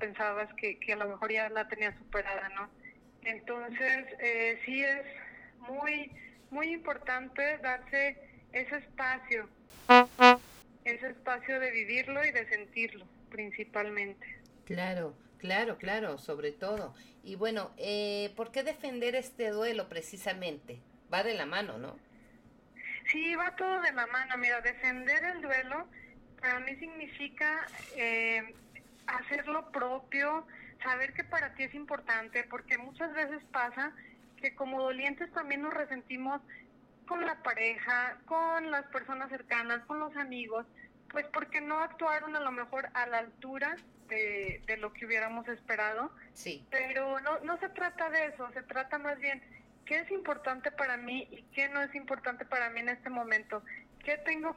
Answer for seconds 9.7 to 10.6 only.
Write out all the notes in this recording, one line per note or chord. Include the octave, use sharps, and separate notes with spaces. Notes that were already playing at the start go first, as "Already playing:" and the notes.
B3
B3